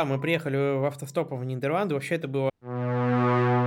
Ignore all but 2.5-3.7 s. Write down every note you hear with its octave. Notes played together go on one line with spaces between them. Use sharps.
B2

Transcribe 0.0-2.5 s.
мы приехали в автостопом в Нидерланды. Вообще это было